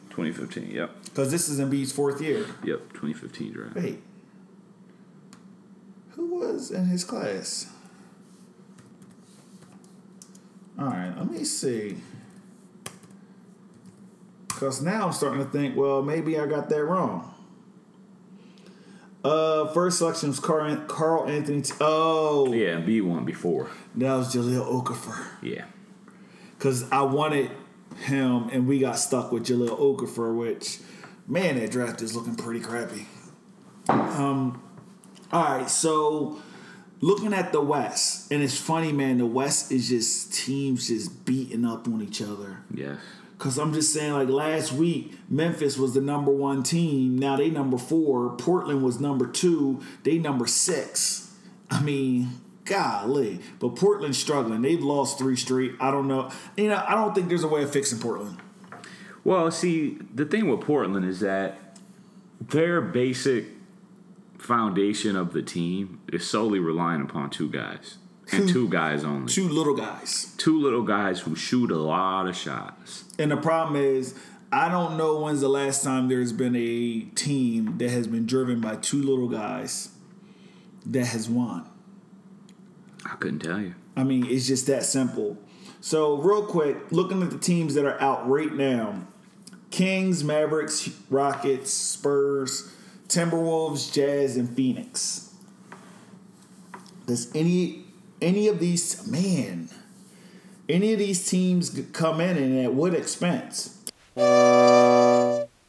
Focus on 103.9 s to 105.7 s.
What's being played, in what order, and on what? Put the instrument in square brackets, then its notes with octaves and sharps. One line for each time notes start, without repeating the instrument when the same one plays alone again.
[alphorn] B2 [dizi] D5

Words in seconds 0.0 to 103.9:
2015. Yep. Because this is Embiid's fourth year. Yep. 2015 draft. Wait. Who was in his class? All right, let me see. Because now I'm starting to think, well, maybe I got that wrong. Uh, first selection was Karl, Karl Anthony. T- oh, Yeah, B1 before. that was Jahlil Okafor. Yeah. Because I wanted him, and we got stuck with Jahlil Okafor, which, man, that draft is looking pretty crappy. Um, all right, so looking at the West, and it's funny, man. The West is just teams just beating up on each other. Yes. Cause I'm just saying, like last week, Memphis was the number one team. Now they number four. Portland was number two. They number six. I mean, golly. But Portland's struggling. They've lost three straight. I don't know. You know, I don't think there's a way of fixing Portland. Well, see, the thing with Portland is that their basic foundation of the team is solely relying upon two guys and hmm. two guys only. Two little guys. Two little guys who shoot a lot of shots. And the problem is, I don't know when's the last time there's been a team that has been driven by two little guys that has won. I couldn't tell you. I mean, it's just that simple. So, real quick, looking at the teams that are out right now Kings, Mavericks, Rockets, Spurs, Timberwolves, Jazz, and Phoenix. Does any any of these man any of these teams come in and at what expense?